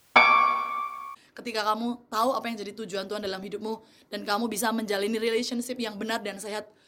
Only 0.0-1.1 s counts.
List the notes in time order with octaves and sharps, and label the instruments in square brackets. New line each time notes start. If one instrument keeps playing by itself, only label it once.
[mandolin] C#6 D6